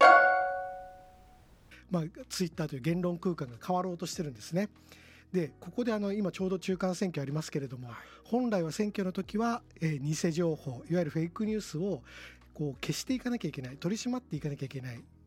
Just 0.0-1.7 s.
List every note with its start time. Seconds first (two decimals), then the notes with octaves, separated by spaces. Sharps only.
0.01 C#5 F5 F#5